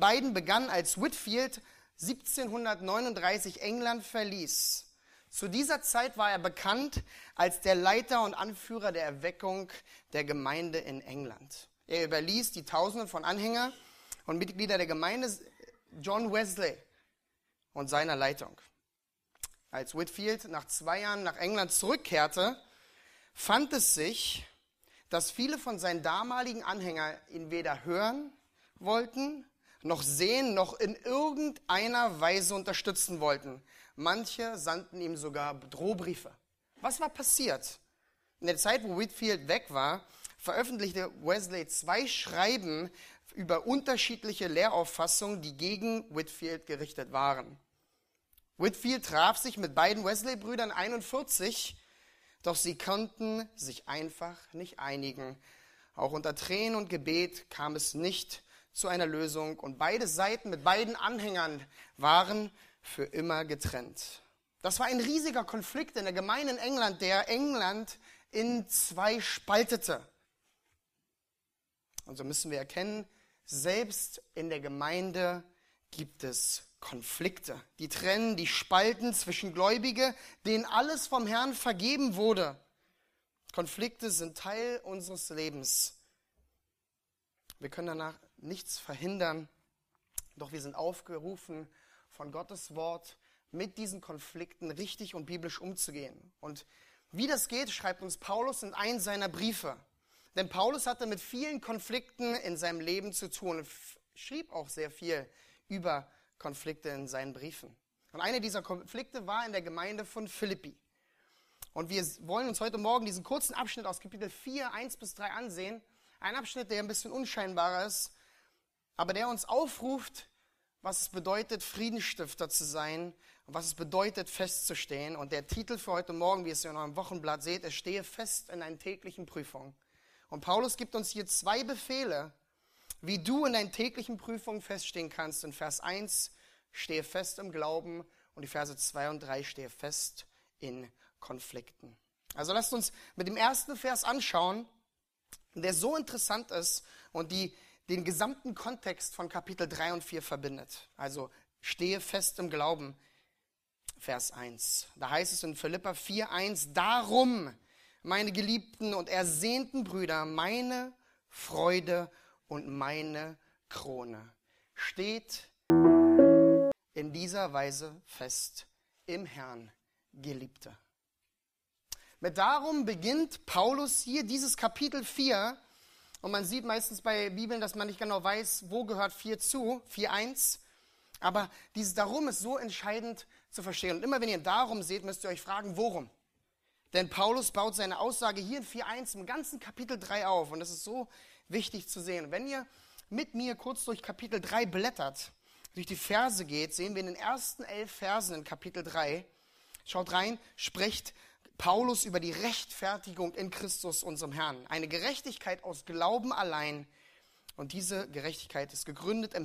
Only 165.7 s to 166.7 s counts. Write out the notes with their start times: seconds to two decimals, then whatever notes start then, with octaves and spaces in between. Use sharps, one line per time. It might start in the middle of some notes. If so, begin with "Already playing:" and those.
Already playing: E2
165.84 E3
166.19 C#4